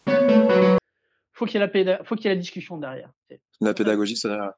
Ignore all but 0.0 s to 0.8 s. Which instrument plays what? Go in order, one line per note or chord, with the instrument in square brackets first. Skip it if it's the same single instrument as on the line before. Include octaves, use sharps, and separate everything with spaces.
[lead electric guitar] B3 [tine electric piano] C#5
[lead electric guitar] A3 [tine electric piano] B4
[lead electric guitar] F#3 [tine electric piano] B4
[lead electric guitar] F#3